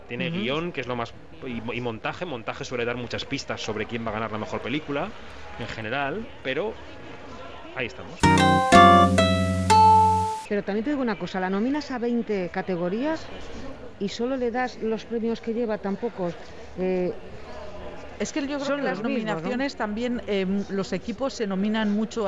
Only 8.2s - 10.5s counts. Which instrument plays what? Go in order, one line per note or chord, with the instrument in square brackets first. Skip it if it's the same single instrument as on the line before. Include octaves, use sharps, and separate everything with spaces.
[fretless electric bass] F#2 D#3 [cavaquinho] A#4
[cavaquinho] C5 G5
[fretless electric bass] F#2 G3 C4 [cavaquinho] F4 C#5 D5
[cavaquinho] E5
A4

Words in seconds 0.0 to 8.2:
Tiene Ujú. guion, que es lo más. Y, y montaje. Montaje suele dar muchas pistas sobre quién va a ganar la mejor película, en general. Pero ahí estamos.